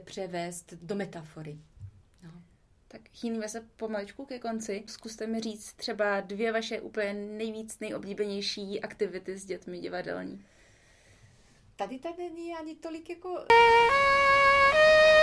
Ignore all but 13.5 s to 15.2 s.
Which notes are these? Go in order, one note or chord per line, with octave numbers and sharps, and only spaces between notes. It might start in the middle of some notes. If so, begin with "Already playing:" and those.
Already playing: A#4
C#5
D#5